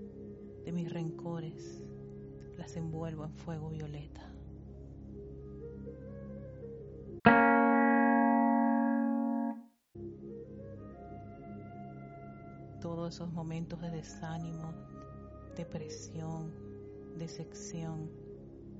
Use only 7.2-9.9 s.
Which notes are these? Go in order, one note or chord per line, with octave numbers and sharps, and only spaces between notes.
A#3 C#4